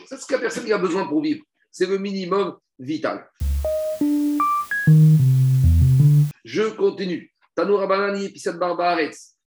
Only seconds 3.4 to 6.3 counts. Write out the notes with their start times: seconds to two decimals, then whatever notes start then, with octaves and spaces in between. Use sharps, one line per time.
3.41 C#2
3.65 D#5
4.01 D4
4.40 D6
4.71 G#6
4.87 D#3
5.20 C3
5.64 E2
5.82 C3
6.00 D3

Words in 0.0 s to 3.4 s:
Ça, c'est ce que la personne a besoin pour vivre. C'est le minimum vital.